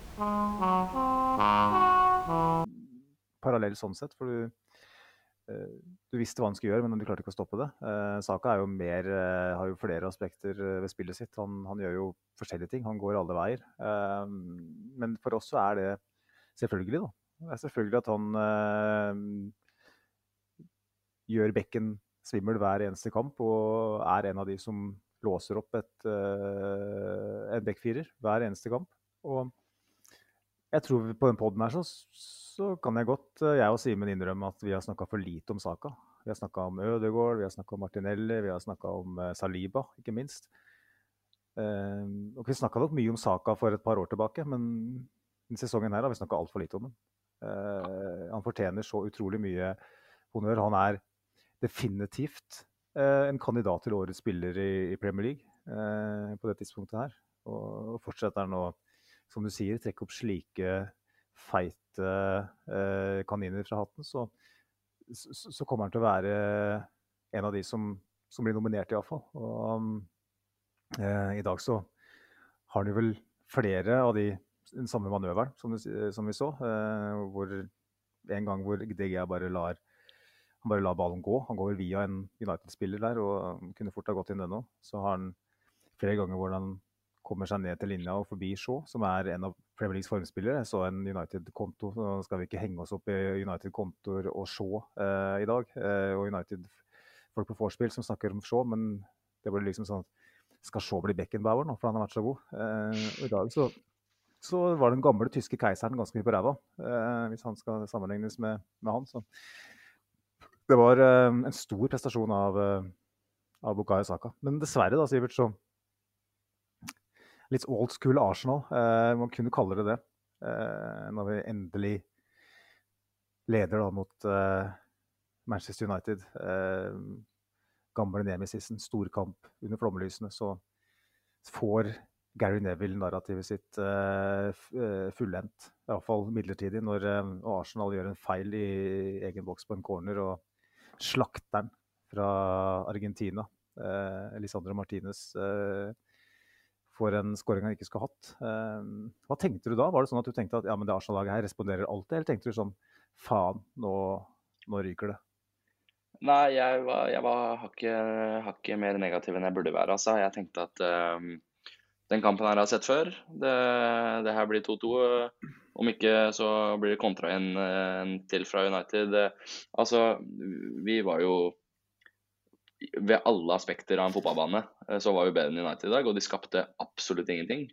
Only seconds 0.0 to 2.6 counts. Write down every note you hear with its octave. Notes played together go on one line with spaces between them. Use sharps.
G#3
F#3
C4
G#2
F#4
E3